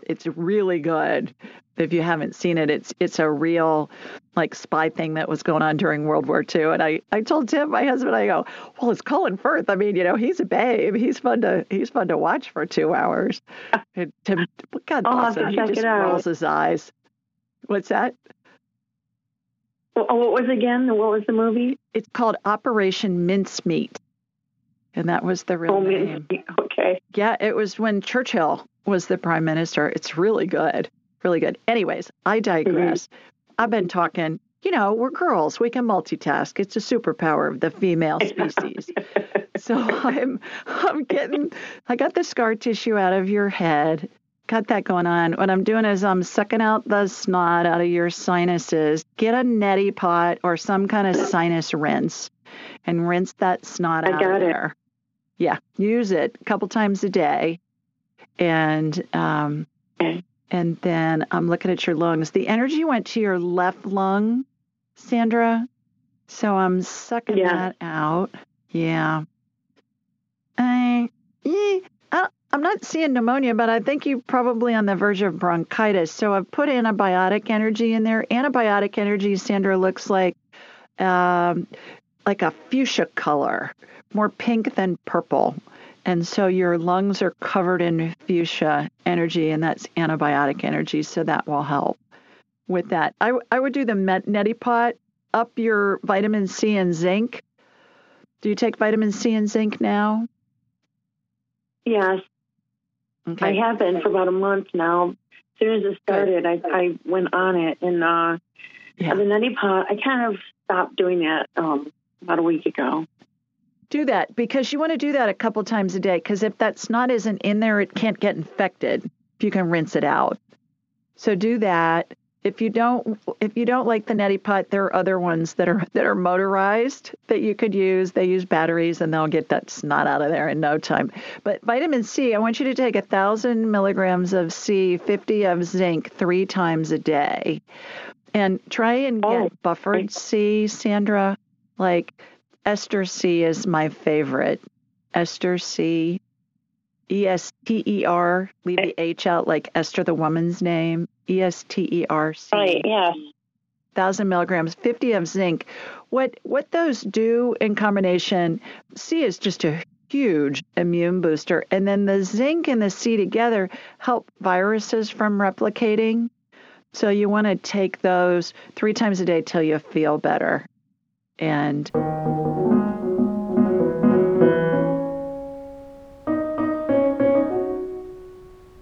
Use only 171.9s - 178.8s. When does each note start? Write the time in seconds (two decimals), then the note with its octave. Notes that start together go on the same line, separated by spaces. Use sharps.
171.94 D#3
172.26 D#3
172.45 D#3
172.56 F#3
172.65 A3
172.71 G#3
173.02 F#3
173.18 G#3
173.49 F#3
173.57 G#3
173.65 F#3
173.80 E3
174.03 G#3
174.10 F#3
174.35 F#3
174.41 E3
174.72 C#4
176.27 D#4
176.58 D#4
176.89 C#4
177.20 C#4
177.35 D#4
177.50 F#4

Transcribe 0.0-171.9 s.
It's really good. If you haven't seen it, it's it's a real like spy thing that was going on during World War II. And I, I told Tim, my husband, I go, well, it's Colin Firth. I mean, you know, he's a babe. He's fun to he's fun to watch for two hours. And Tim, God bless him, he just rolls his eyes. What's that? What was again? What was the movie? It's called Operation Mincemeat, and that was the real oh, name. Okay. Yeah, it was when Churchill was the prime minister. It's really good, really good. Anyways, I digress. Mm-hmm. I've been talking. You know, we're girls. We can multitask. It's a superpower of the female species. so I'm I'm getting I got the scar tissue out of your head. Got that going on. What I'm doing is I'm sucking out the snot out of your sinuses. Get a neti pot or some kind of sinus rinse and rinse that snot I out got of it. there. Yeah, use it a couple times a day. And um and then I'm looking at your lungs. The energy went to your left lung, Sandra. So I'm sucking Yeah. that out. Yeah. I, eh, I, I'm not seeing pneumonia, but I think you're probably on the verge of bronchitis. So I've put antibiotic energy in there. Antibiotic energy, Sandra, looks like um, like a fuchsia color, more pink than purple. And so your lungs are covered in fuchsia energy, and that's antibiotic energy. So that will help with that. I, I would do the Met- neti pot, up your vitamin C and zinc. Do you take vitamin C and zinc now? Yes, Okay. I have been for about a month now. As soon as it started, I, I went on it, and uh, the neti pot, I kind of stopped doing that um, about a week ago. Do that because you want to do that a couple times a day because if that snot isn't in there it can't get infected if you can rinse it out. So do that. If you don't if you don't like the neti pot there are other ones that are that are motorized that you could use. They use batteries and they'll get that snot out of there in no time. But vitamin c i want you to take a thousand milligrams of c 50 of zinc three times a day. And try and get oh, buffered c sandra. Like Ester-C is my favorite. Ester-C. E S T E R. Leave the H out like Esther, the woman's name. E S T E R C. Right, yes. Thousand milligrams, fifty of zinc. What what those do in combination? C is just a huge immune booster, and then the zinc and the C together help viruses from replicating. So you want to take those three times a day till you feel better, and